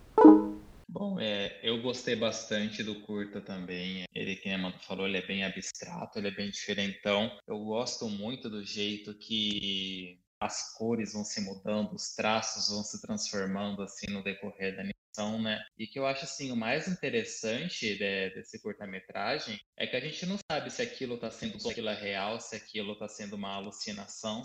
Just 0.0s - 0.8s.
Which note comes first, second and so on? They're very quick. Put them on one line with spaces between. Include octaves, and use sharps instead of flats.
A4 B4 D#4 G#3